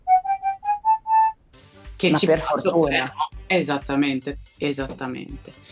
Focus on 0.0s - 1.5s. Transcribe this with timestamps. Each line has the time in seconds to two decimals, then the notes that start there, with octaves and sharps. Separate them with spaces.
0.08 F#5
0.26 G5
0.41 G5
0.63 G#5
0.85 A5
1.07 A5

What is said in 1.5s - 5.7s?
che ma ci per fortuna. Esattamente, esattamente.